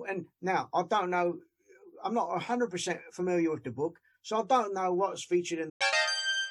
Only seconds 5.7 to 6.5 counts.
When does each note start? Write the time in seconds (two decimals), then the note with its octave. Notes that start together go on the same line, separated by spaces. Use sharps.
5.81 C#5 G5 A5 F6
5.93 D#5 F5 A5 G6
6.08 G6